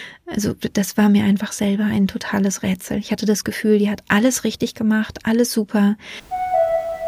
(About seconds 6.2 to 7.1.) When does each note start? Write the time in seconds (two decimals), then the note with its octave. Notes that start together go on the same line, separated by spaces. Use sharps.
6.31 F#5
6.54 E5
6.75 E5